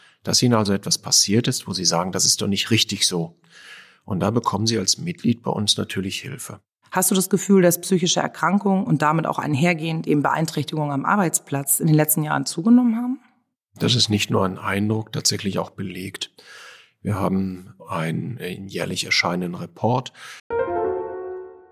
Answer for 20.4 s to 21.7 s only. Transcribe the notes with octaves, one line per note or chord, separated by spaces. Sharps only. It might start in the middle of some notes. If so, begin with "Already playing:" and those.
A#4
C5
F4
A4
F#4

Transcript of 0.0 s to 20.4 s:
dass ihnen also etwas passiert ist, wo sie sagen, das ist doch nicht richtig so. Und da bekommen sie als Mitglied bei uns natürlich Hilfe. Hast du das Gefühl, dass psychische Erkrankungen und damit auch einhergehend eben Beeinträchtigungen am Arbeitsplatz in den letzten Jahren zugenommen haben? Das ist nicht nur ein Eindruck, tatsächlich auch belegt. Wir haben einen jährlich erscheinenden Report,